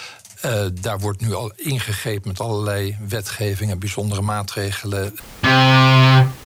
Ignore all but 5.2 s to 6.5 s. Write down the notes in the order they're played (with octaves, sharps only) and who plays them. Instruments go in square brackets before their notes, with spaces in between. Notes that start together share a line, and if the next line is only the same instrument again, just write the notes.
[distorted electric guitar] C3